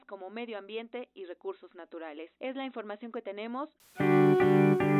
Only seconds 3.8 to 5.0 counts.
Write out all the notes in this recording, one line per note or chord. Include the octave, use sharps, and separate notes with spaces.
D3 G3 D4 F#4 G4
D3 G3 D4 G4
D3 G3 D4 G4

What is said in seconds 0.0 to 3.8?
como medio ambiente y recursos naturales. Es la información que tenemos.